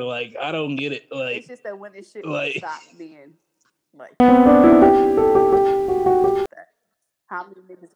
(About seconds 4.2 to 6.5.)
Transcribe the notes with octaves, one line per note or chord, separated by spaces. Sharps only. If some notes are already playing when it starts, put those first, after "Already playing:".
Already playing: B3
C4
D4
E4
G4
A4
G4
G4
F#4
F#4
G4